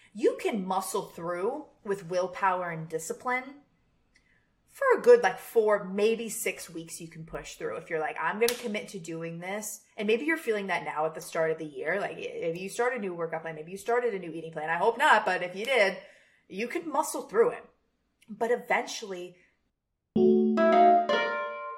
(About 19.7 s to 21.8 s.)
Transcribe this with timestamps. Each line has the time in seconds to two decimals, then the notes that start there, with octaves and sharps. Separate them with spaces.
20.16 A3 F#4
20.57 E4
20.72 D#4 F5
21.09 A#4 D5 C6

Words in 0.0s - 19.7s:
You can muscle through with willpower and discipline for a good like four, maybe six weeks you can push through. If you're like, I'm going to commit to doing this. And maybe you're feeling that now at the start of the year. Like if you start a new workout plan, maybe you started a new eating plan. I hope not, but if you did, you can muscle through it. But eventually